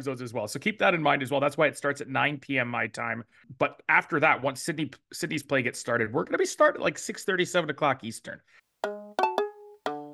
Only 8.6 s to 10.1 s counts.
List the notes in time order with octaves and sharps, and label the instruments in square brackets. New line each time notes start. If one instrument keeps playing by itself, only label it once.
[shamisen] G#3
F#4 A5
G#4
D3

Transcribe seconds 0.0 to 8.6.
zones as well. So keep that in mind as well. That's why it starts at 9 p.m. my time. But after that, once Sydney Sydney's play gets started, we're gonna be starting at like 6 7 o'clock Eastern.